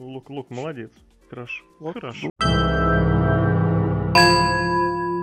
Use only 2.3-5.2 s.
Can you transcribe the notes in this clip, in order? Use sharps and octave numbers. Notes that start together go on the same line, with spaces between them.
C2 G#2 E3 E5 G6
F3 B5 G#6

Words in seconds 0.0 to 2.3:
Лук, Лук, молодец. Хорошо. Лук, Хорошо.